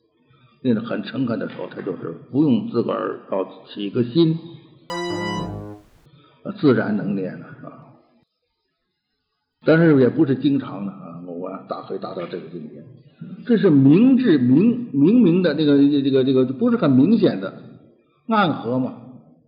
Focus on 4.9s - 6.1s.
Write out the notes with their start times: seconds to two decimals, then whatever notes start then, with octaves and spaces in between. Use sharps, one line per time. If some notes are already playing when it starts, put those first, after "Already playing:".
Already playing: F3 B5
5.10 G#2
5.36 G#1